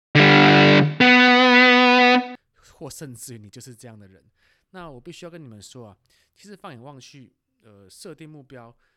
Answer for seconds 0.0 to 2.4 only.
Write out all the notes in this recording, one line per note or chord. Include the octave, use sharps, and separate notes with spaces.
D3 G3
B3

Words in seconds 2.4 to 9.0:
或甚至于你就是这样的人，那我必须要跟你们说啊，其实放眼望去，呃，设定目标